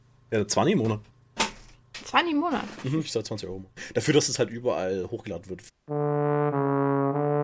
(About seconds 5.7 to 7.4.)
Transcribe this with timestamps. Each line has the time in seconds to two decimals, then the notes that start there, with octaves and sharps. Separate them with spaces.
5.89 D3
6.52 C#3
7.13 D3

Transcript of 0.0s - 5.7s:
Ja, 20 im Monat. 20 im Monat? Mhm, ich zahle 20 Euro. Dafür, dass es halt überall hochgeladen wird.